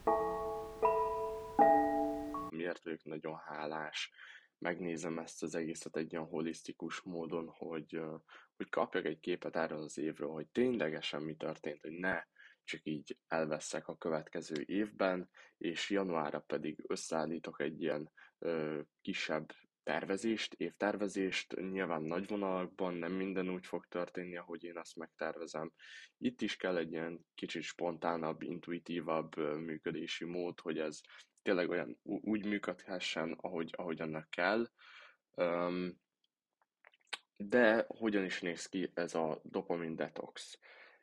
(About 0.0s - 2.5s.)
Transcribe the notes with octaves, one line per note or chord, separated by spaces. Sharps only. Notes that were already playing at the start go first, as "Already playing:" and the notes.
E4 A4 E5 G#5 C#6
A4 E5 B5
D4 A4 E5
C#6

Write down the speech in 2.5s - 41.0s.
miért vagyok nagyon hálás, megnézem ezt az egészet egy olyan holisztikus módon, hogy, hogy kapjak egy képet erről az évről, hogy ténylegesen mi történt, hogy ne csak így elveszek a következő évben, és januárra pedig összeállítok egy ilyen ö, kisebb tervezést, évtervezést, nyilván nagy vonalakban nem minden úgy fog történni, ahogy én azt megtervezem. Itt is kell egy ilyen kicsit spontánabb, intuitívabb működési mód, hogy ez tényleg olyan úgy működhessen, ahogy, ahogy annak kell. De hogyan is néz ki ez a dopamin detox?